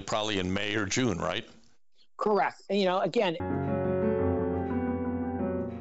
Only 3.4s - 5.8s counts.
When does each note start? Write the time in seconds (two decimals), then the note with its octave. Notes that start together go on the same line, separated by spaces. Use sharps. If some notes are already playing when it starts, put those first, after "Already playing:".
Already playing: F#2
3.50 C#3
3.68 F#3
3.84 F#3
4.02 A3
4.19 F2
4.36 F2
4.53 G4
4.70 B3
4.87 B3
5.05 B3
5.22 G4
5.39 F#3
5.56 A#2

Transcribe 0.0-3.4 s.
probably in May or June, right? Correct. And, you know, again,